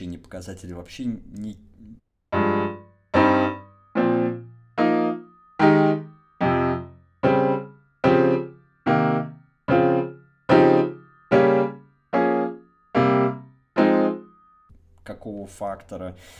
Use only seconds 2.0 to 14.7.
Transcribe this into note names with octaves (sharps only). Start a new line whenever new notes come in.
G2 F3 G#3
G2 G3 C4 D#4
A#2 F3 C4
F3 A#3 D#4
D#3 G#3 D#4 G4
F2 C3 F3
C#3 G3 C4
C#3 F3 C4 G4
C3 D#3 A#3
C#3 F3 C4 F4
C#3 F3 C4 D#4 G4
C#3 G3 A#3 C#4 G4
F3 A#3 C#4 G#4
C3 G3 A#3
F3 G#3 C4 D#4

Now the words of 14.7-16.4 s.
какого фактора